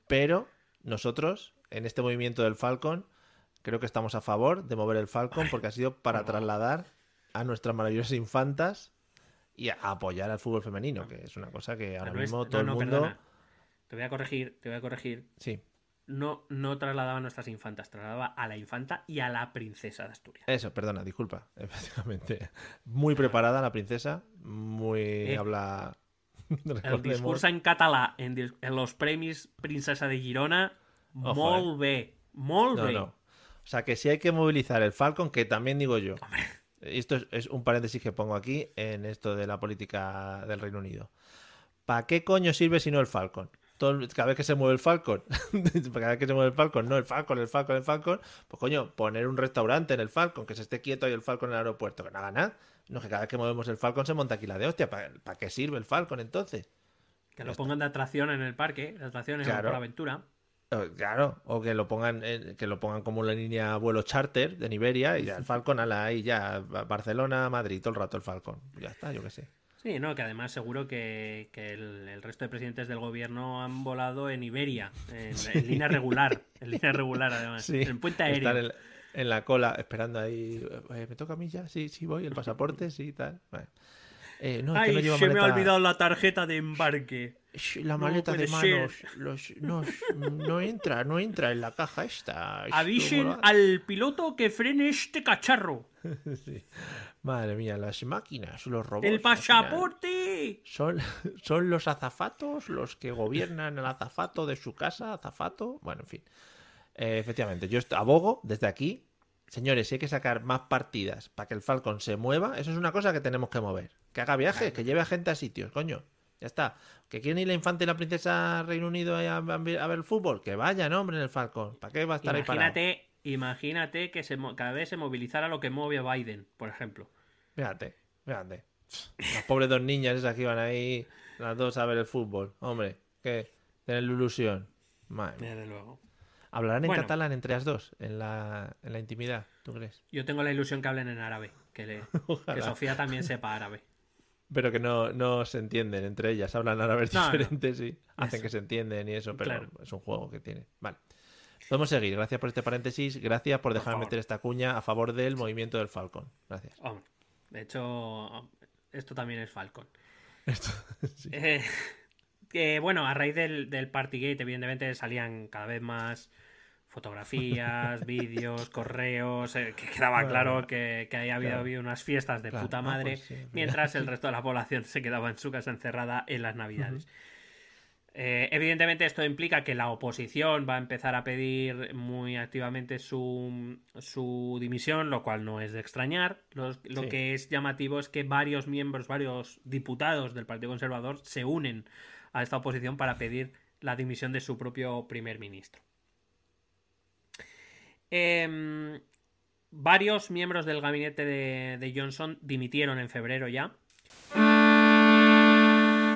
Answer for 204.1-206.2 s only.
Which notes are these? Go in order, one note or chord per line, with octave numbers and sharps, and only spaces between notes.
A3 D4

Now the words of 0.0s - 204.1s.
Pero nosotros, en este movimiento del Falcon, creo que estamos a favor de mover el Falcon porque ha sido para trasladar a nuestras maravillosas infantas y a apoyar al fútbol femenino, que es una cosa que ahora Ah, es- mismo no, todo no, el mundo. perdona. Te voy a corregir, te voy a corregir. Sí, No, no trasladaba a nuestras infantas, trasladaba a la infanta y a la princesa de Asturias. eso, perdona, disculpa. Efectivamente. Muy preparada la princesa, muy Eh, habla. El discurso en català en, dis- en los premis Princesa de Girona, Ojo, No, bé. no. O sea, que si hay que movilizar el Falcon, que también digo yo. Esto es, es un paréntesis que pongo aquí en esto de la política del Reino Unido. ¿Para qué coño sirve si no el Falcon? Cada vez que se mueve el Falcon, cada vez que se mueve el Falcon, no el Falcon, el Falcon, el Falcon, pues coño, poner un restaurante en el Falcon, que se esté quieto ahí el Falcon en el aeropuerto, que no haga nada. No, que cada vez que movemos el Falcon se monta aquí la de hostia. ¿Para, qué sirve el Falcon entonces? Que lo pongan de atracción en el parque, de atracciones Claro. por aventura. Eh, Claro, o que lo pongan en- que lo pongan como una línea vuelo charter de Iberia y ya el Falcon ala, ahí ya Ba- Barcelona, Madrid, todo el rato el Falcon. Ya está, yo qué sé. Sí, no, que además seguro que, que el, el resto de presidentes del gobierno han volado en Iberia, en, en línea regular, en línea regular además, Sí, en puente aéreo. En, la- en la cola esperando ahí. eh, ¿Me toca a mí ya? Sí, sí voy, el pasaporte, sí, tal. Bueno. Eh, no, Ay, no se me ha maleta- olvidado la tarjeta de embarque. La No maleta de manos los- no, no entra, no entra en la caja esta. Avisen al piloto que frene este cacharro. Sí. Madre mía, las máquinas, los robots. ¡El pasaporte! ¿Son, ¿Son los azafatos los que gobiernan el azafato de su casa? ¿Azafato? Bueno, en fin. Eh, efectivamente, yo abogo desde aquí. Señores, si hay que sacar más partidas para que el Falcon se mueva, eso es una cosa que tenemos que mover. Que haga viajes, que lleve a gente a sitios, coño. Ya está. ¿Que quieren ir la infanta y la princesa Reino Unido a, a ver a ver el fútbol? Que vayan, hombre, en el Falcon. ¿Para qué va a estar ahí parado? Imagínate, imagínate que se, cada vez se movilizara lo que mueve a Biden, por ejemplo. Fíjate, fíjate. Las pobres dos niñas esas que iban ahí, las dos a ver el fútbol. Hombre, que tener la ilusión. Madre. Desde luego. ¿Hablarán en Bueno. catalán entre las dos? En la, en la intimidad, ¿tú crees? Yo tengo la ilusión que hablen en árabe, que, le, que Sofía también sepa árabe. Pero que no, no se entienden entre ellas, hablan árabes No, no. diferentes y hacen Eso. que se entienden y eso, pero Claro. es un juego que tiene. Vale. Podemos seguir. Gracias por este paréntesis. Gracias por dejarme favor. meter esta cuña a favor del movimiento del Falcon. Gracias. Hombre, de hecho, esto también es Falcon. Esto- sí. Eh, bueno, a raíz del, del Partygate, evidentemente salían cada vez más fotografías, vídeos, correos, eh, que quedaba Bueno, claro que, que ahí había claro. habido unas fiestas de Claro, puta ah, madre, pues sí, mientras el resto de la población se quedaba en su casa encerrada en las navidades. Eh, evidentemente esto implica que la oposición va a empezar a pedir muy activamente su, su dimisión, lo cual no es de extrañar. lo que es llamativo es que varios miembros, varios diputados del Partido Conservador se unen a esta oposición para pedir la dimisión de su propio primer ministro. Em, varios miembros del gabinete de, Johnson dimitieron en febrero ya,